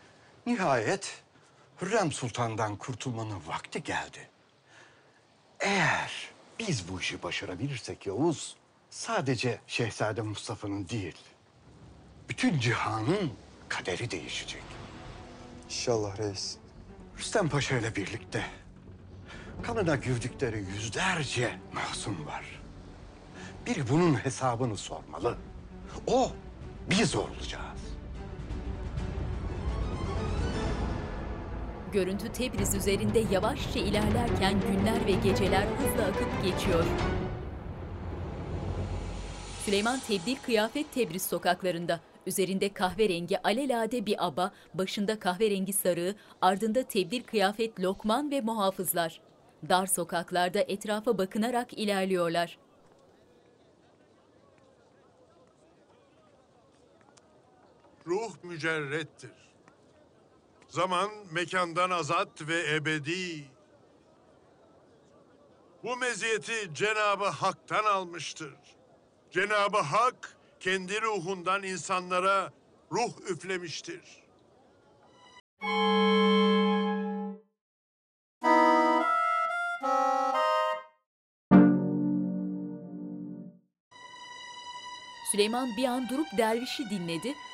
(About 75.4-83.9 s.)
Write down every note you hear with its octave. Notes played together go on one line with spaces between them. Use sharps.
G3 A4 G#5 C6 C#6
B3 D#4 E4 B5
E5 F5
F5
C4 C#4
C5 D#5 A#5 C6
C#3 F3 F#3 A#3 D4